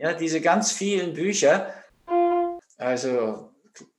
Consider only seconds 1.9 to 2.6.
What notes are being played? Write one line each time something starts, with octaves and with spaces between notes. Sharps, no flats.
F4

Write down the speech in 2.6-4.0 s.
also